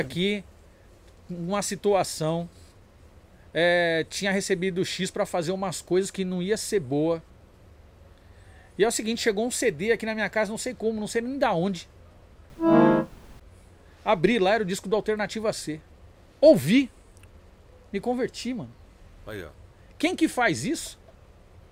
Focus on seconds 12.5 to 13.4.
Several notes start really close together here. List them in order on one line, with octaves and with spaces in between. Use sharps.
E4 G#3 D#3 A#3 F3